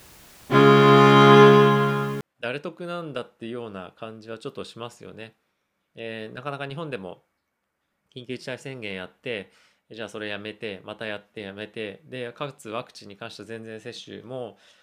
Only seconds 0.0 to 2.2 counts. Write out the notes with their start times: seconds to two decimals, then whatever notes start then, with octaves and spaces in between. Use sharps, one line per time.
0.50 C#3 G#3 F4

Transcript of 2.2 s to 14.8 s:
誰得なんだっていうような感じはちょっとしますよね。えー、なかなか日本でも緊急事態宣言やってじゃあそれやめてまたやってやめてでかつワクチンに関しては全然接種も